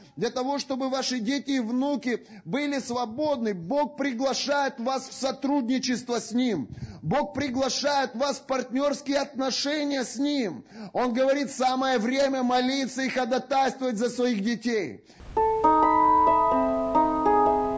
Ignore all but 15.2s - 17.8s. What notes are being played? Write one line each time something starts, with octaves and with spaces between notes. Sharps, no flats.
A4
D#4
B5
E5
C4
D#4
G#4
E5